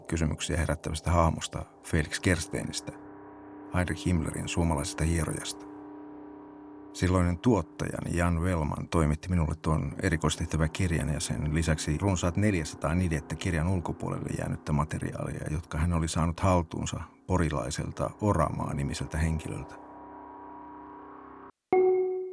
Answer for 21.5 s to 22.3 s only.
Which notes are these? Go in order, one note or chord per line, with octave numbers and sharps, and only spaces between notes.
F#4